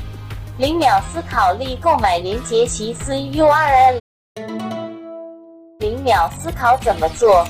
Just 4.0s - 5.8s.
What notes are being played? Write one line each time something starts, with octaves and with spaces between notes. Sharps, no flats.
A3
E4
F#4
E4